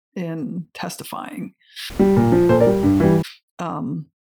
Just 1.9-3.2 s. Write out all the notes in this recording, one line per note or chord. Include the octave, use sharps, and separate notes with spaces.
G3
A#2
F3
A#2 A4 C5
A#4 D5
G3
G2
E3 G3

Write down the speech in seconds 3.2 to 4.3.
Um,